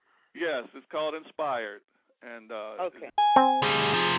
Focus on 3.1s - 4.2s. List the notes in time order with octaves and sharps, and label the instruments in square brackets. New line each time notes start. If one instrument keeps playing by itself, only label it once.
[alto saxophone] G#5
[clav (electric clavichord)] C4
[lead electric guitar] D2 G3 [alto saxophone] G#4
[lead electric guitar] C3 F3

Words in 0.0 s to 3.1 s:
Yes, it's called Inspired, and uh, Okay.